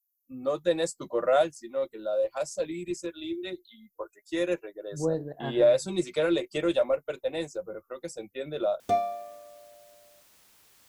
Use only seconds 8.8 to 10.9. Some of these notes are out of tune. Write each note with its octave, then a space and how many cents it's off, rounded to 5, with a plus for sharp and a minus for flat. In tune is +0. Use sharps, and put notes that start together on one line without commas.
D5 +5 F5 +0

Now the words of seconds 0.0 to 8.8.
no tenés tu corral, sino que la dejas salir y ser libre y porque quieres regresa. y a eso ni siquiera le quiero llamar pertenencia, pero creo que se entiende la,